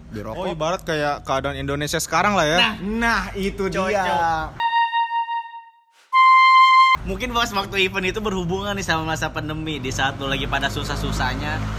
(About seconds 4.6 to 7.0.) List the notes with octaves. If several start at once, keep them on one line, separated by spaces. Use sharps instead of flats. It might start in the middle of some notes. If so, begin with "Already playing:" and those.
Already playing: A#5
C6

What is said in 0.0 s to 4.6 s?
Beli Oh rokok. ibarat kayak keadaan Indonesia sekarang lah ya. Nah, itu Cocok. dia.